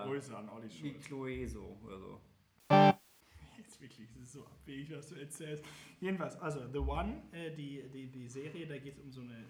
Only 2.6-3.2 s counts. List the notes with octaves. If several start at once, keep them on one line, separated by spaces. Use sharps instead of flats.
D3 G3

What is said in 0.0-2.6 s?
Grüße an Olli Schulz. Wie Chloeso oder so